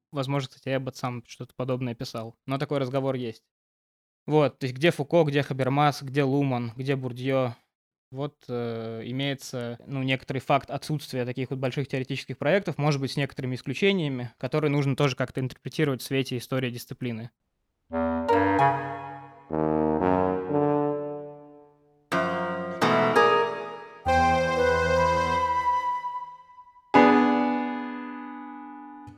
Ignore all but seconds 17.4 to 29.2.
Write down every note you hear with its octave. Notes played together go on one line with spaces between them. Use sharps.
E2
G2 A#3 A#4
C#3 G#5
D#2
F#2
D3
F#2 F3
G#2 B2 E3 A3
G#4 A#4 D5
E2 C5 G5
B4
B5
B3 D4 G#4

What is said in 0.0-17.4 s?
Возможно, кстати, Эббот сам что-то подобное писал. Но такой разговор есть. Вот, то есть где Фуко, где Хабермас, где Луман, где Бурдье, вот э, имеется ну, некоторый факт отсутствия таких вот больших теоретических проектов, может быть, с некоторыми исключениями, которые нужно тоже как-то интерпретировать в свете истории дисциплины.